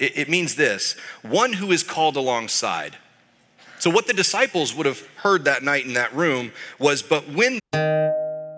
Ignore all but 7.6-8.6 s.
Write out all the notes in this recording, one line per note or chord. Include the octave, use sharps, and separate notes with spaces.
D#3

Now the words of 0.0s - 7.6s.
It, it, means this one who is called alongside. So, what the disciples would have heard that night in that room was, but when